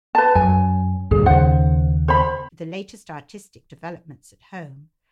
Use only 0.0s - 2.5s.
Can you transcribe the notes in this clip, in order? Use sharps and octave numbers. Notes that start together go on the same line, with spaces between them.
B4 A5
F#2 G#5
D2 G2 A#2 G#4
D#2 C#3 C5 F#5
C5 B5